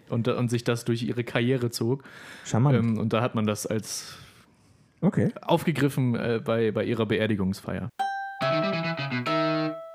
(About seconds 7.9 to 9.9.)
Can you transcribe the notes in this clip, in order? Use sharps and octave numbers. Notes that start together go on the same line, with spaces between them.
G5
C#3 E5
D#3
G3
E3
E3
C#3
B2
D#3 E5